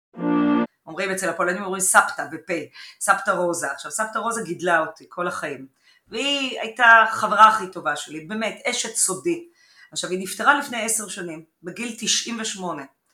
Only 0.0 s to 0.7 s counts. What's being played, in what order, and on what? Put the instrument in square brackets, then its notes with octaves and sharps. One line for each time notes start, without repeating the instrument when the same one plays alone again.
[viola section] F3 A#3 D4